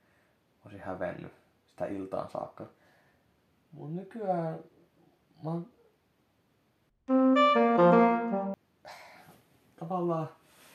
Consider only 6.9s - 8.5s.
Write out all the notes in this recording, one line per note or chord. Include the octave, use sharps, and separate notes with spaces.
C4
D5
A#3
F3
A#3
G3